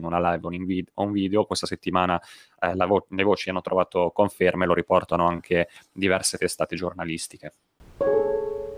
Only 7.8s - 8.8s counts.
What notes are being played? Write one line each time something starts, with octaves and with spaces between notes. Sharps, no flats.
C#5
G#4
A4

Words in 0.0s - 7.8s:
una live o in vid- o un video, questa settimana eh, vo- le voci hanno trovato conferme, lo riportano anche diverse testate giornalistiche.